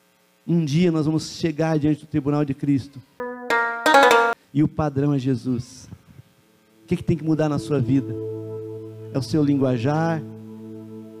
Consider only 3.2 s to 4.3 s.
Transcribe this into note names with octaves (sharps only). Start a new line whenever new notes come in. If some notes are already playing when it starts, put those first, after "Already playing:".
Already playing: B3
A#3
D#4
C#4
B3
A#3